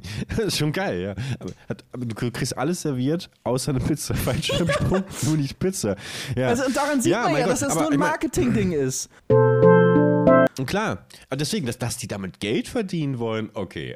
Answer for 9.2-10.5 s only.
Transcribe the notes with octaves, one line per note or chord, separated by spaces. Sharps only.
B2 A4 C5
F3 A4 C5
D4
C4 C5 E5